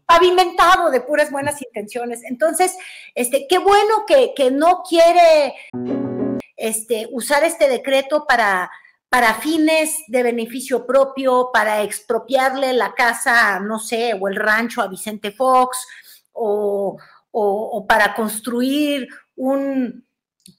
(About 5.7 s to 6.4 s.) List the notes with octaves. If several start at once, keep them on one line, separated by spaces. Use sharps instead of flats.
B2
G#3 C#4
B2
G#3 C#4